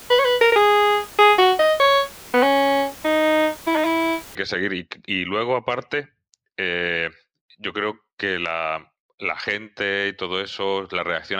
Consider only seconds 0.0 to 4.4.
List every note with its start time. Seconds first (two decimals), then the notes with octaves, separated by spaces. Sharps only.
0.10 B4
0.19 C#5
0.25 B4
0.41 A#4
0.52 A#4
0.56 G#4
1.18 G#4
1.38 F#4
1.59 D#5
1.80 C#5
2.34 B3
2.43 C#4
3.05 D#4
3.67 E4
3.76 D#4
3.85 E4